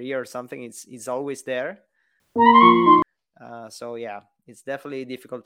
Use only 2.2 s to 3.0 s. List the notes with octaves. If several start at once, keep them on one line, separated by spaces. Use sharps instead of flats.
A#3 A#5
B5
C6
F3 C#6
D#4 C6